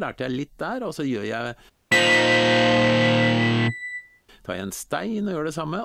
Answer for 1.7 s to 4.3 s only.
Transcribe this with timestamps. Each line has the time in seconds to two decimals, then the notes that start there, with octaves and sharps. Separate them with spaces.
1.92 A#2 F3 D#4 B6